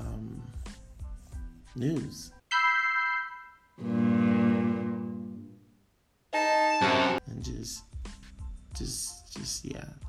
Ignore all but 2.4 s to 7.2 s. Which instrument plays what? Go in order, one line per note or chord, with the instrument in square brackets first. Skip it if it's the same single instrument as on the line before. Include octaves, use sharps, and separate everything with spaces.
[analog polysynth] B5 E6 G6 C7
[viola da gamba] G2 A#2
[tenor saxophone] D#4 [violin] A5
[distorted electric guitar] F#2 [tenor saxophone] C3